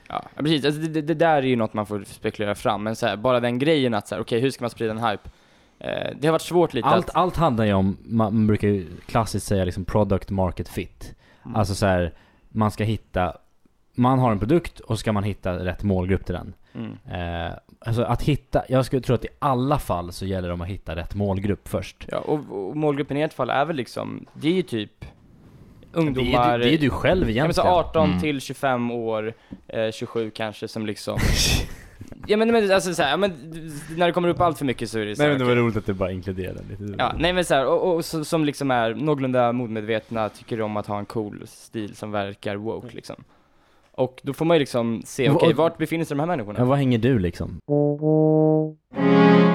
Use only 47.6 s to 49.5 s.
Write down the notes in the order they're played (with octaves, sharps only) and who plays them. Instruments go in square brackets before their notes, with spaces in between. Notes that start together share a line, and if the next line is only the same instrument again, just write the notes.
[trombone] D3
D#3
[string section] C3 F3 G#3 C#4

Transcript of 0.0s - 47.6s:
Ja, precis. Alltså, det, det, där är ju något man får spekulera fram, men så här, bara den grejen att så här, okej, hur ska man sprida en hype? Eh, det har varit svårt lite Allt, att... allt handlar ju om, man, brukar ju klassiskt säga liksom product market fit. Mm. Alltså så här, man ska hitta, man har en produkt och ska man hitta rätt målgrupp till den. Mm. Eh, alltså att hitta, jag skulle tro att i alla fall så gäller det om att hitta rätt målgrupp först. Ja, och, och målgruppen i ert fall är väl liksom, det är ju typ ungdomar... Det är, ju- det är du själv Ja, men så egentligen. 18 Mm. till 25 år, eh, 27 kanske som liksom... ja men, men alltså så här, ja, men när det kommer upp allt för mycket så är det så Nej här, men det var okej. roligt att du bara inkluderade lite. Ja, nej men så här, och, och så, som liksom är någorlunda modmedvetna, tycker om att ha en cool stil som verkar woke liksom. Och då får man ju liksom se, okej, och- vart befinner sig de här människorna? Ja, vad hänger du liksom?